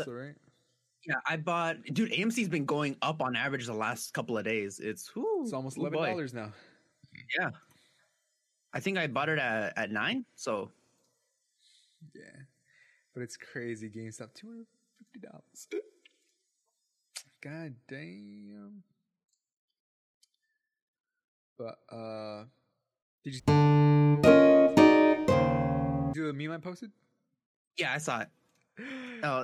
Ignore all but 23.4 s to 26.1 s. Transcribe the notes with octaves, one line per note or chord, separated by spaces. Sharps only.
D3
C#4 F4 A#4 D#5
D#4 F#4 G#4 D5
D#2 C#3 C5